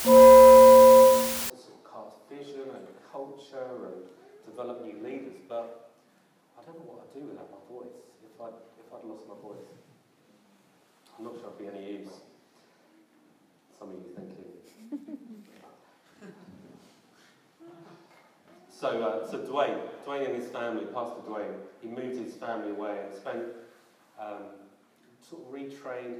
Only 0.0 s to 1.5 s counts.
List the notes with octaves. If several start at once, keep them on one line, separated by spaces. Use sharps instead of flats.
A#3 C5 B5